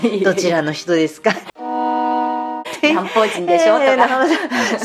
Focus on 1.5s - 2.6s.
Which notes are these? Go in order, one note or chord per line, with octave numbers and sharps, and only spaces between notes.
B3 D#4